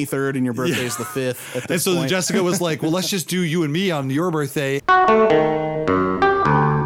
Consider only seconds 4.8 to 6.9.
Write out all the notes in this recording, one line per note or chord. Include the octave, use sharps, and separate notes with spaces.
F#4
A3
D#3
F#2
G4
D2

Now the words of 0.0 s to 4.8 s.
third, and your birthday is the fifth. And so point. Jessica was like, well, let's just do you and me on your birthday,